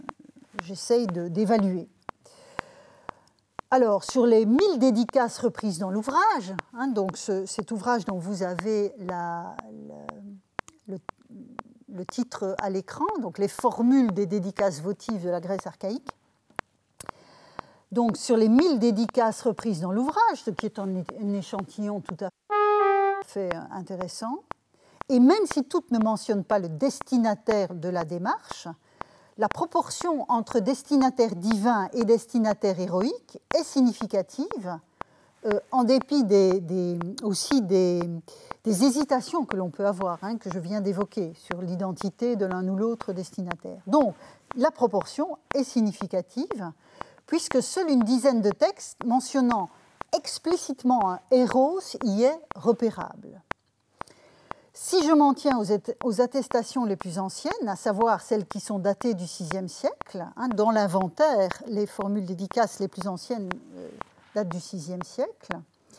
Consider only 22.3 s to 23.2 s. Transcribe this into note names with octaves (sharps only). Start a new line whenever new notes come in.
G#4
G4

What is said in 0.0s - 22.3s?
j'essaye d'évaluer. Alors, sur les 1000 dédicaces reprises dans l'ouvrage, hein, donc cet ouvrage dont vous avez le, titre à l'écran, donc les formules des dédicaces votives de la Grèce archaïque, donc sur les 1000 dédicaces reprises dans l'ouvrage, ce qui est un, échantillon tout à